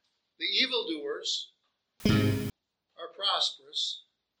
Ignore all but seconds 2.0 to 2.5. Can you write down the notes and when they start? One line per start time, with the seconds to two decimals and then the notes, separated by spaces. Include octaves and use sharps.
2.05 G#3
2.09 G#2
2.12 C3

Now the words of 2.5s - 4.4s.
are prosperous